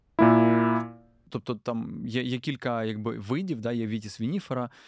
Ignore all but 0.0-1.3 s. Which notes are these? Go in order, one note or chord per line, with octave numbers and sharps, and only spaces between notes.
A#2 A#3 E4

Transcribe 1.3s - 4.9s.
Тобто там є є кілька якби видів, да, є Вітіс Вініфера,